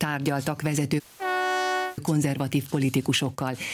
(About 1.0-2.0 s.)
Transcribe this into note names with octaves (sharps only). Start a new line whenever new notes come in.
D4 F#4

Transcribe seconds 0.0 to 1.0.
tárgyaltak vezető